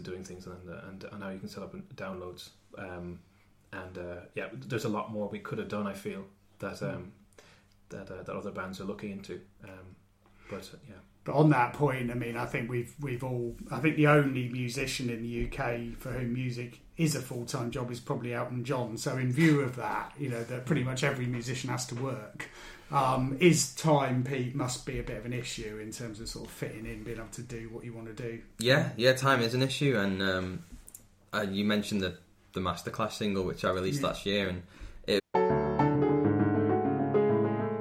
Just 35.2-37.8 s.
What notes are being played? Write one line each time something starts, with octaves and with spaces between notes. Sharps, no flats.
F#3 A4
D2
F#3
D3 A4
D3
G#4
D3
G#2
G#2
A3
G#3 F#4
C#3
C#3
G#3 G#4
A2
G#3
A3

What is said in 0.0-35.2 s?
doing things, and and and how you can set up downloads. Um, and uh, yeah, there's a lot more we could have done. I feel that um, that uh, that other bands are looking into. Um, but yeah. But on that point, I mean, I think we've we've all. I think the only musician in the UK for whom music is a full time job is probably Elton John. So, in view of that, you know that pretty much every musician has to work. Um, is time, Pete, must be a bit of an issue in terms of sort of fitting in, being able to do what you want to do. Yeah, yeah, time is an issue, and um, uh, you mentioned the the masterclass single which I released Yeah. last year, and it